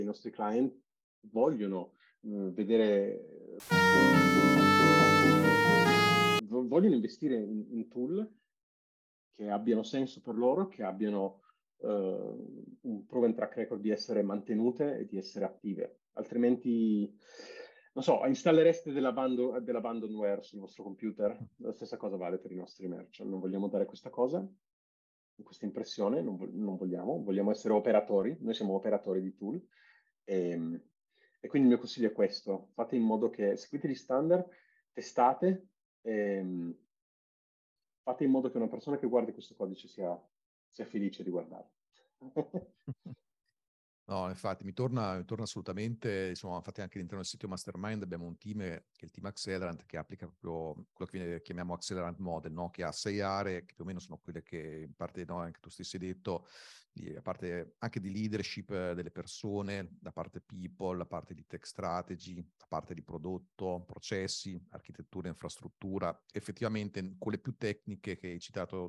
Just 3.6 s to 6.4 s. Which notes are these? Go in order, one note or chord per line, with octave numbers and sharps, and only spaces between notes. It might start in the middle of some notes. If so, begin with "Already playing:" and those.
F#2 A#4
D3 G3 C4
F#2 A4
D3 G3 C4
G2 A4
D#3 G3 B3 D4
G2
D#3 G3 B3 D4
A2 A#4
F3 G#3
A2 G#4
F3 G#3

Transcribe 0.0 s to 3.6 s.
i nostri client vogliono mh, vedere,